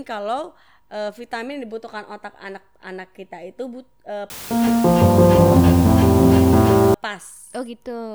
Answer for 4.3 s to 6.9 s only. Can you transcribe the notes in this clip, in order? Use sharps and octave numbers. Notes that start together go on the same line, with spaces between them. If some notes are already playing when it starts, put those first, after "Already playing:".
A#3
A#3
F3
G2
F3
A1
F2
F2
A2
G3
F2
G3
A2
G3